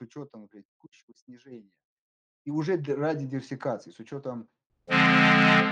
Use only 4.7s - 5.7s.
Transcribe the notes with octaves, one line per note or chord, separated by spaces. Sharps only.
D3 F3 G#3 C4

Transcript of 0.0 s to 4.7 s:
учетом например, текущего снижения и уже ради диверсификации, с учетом